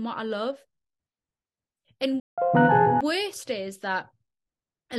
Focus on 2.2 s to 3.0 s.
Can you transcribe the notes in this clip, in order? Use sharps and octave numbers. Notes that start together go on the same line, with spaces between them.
C5 F5
D3 E3 B3 F5 A#5 F#6
B2 G#4 G#5 A5
B2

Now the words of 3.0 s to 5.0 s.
worst is that a